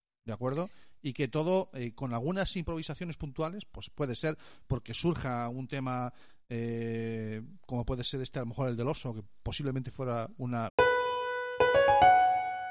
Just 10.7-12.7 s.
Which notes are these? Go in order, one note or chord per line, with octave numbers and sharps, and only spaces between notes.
B4
B4
C#5
G#5
F#5